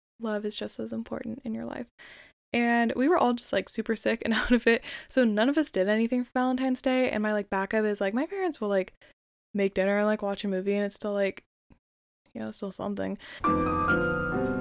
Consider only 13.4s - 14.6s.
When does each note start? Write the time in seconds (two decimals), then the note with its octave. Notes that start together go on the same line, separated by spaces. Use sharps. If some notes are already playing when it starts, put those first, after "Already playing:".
13.44 F2 D#3 B3 D#4 D6
13.66 D#6
13.88 D3 F3 B3 D4 F6
14.32 B2 G3 C4